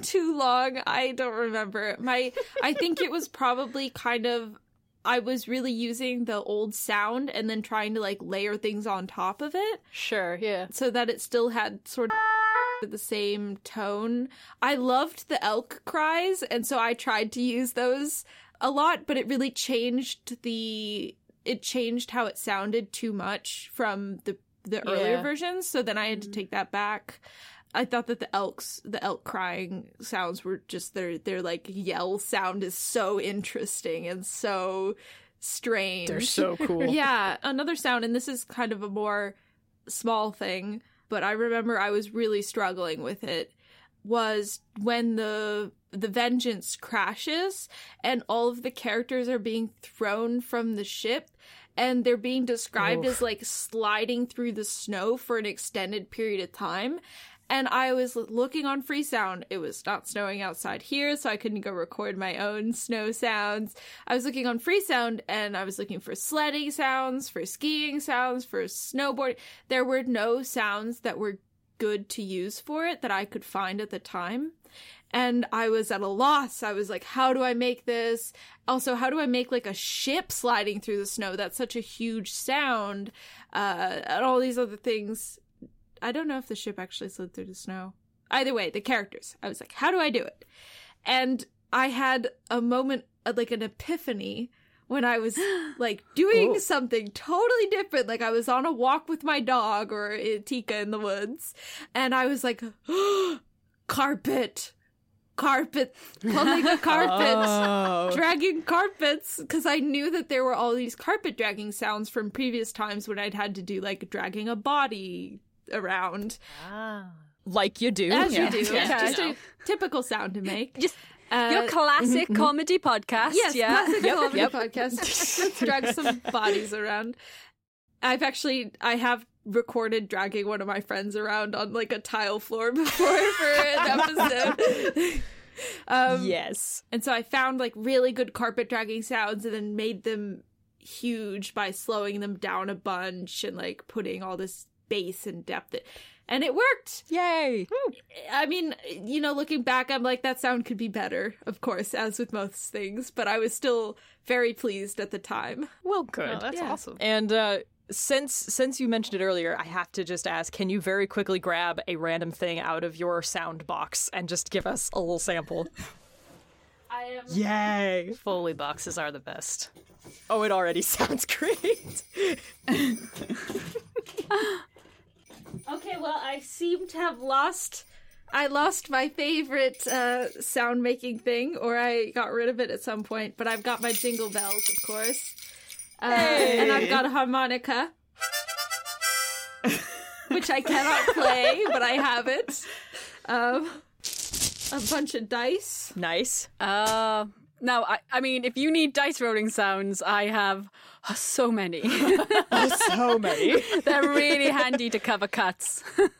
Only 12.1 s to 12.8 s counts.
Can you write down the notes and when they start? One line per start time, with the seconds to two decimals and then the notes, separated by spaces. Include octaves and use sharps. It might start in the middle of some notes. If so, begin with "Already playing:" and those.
Already playing: A4
12.55 B4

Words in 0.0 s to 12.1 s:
too long. I don't remember. My, I think it was probably kind of. I was really using the old sound and then trying to like layer things on top of it Sure, yeah. so that it still had sort